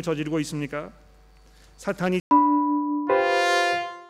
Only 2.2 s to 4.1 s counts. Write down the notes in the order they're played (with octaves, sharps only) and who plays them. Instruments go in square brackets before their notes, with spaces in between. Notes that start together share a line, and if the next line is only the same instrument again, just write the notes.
[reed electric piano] D4 [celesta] B5
[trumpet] F4 [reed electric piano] G4 B4 C5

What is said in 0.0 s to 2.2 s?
저지르고 있습니까? 사탄이